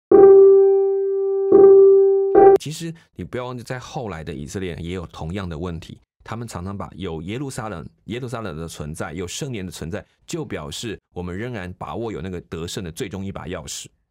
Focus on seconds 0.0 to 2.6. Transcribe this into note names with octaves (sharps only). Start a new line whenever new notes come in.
G4
G4
G4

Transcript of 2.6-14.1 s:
其实你不要忘记，在后来的以色列也有同样的问题。他们常常把有耶路撒冷、耶路撒冷的存在，有圣年的存在，就表示我们仍然把握有那个得胜的最终一把钥匙。